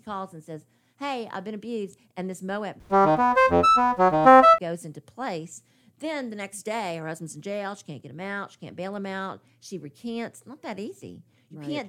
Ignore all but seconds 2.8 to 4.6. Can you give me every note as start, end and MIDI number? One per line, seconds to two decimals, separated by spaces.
2.92 3.05 55
3.05 3.14 51
3.18 3.32 59
3.36 3.46 72
3.50 3.60 41
3.63 3.76 88
3.77 3.91 59
3.98 4.08 54
4.12 4.25 51
4.25 4.40 60
4.43 4.53 76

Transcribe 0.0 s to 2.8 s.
calls and says, hey, I've been abused, and this MOAP